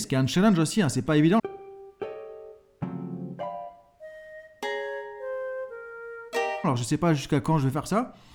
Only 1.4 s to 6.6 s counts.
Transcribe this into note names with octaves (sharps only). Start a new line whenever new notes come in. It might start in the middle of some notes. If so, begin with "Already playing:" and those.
G4
G4 A4 C#5 D#5
C#3 F3 F#3 A3 C4
C5 D5 F5 G5 B5
D#5
G#4 C#5 A#5
C5
A#4
G4 A#4 D#5 E5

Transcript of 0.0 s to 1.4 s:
Ce qui est un challenge aussi, hein, c'est pas évident.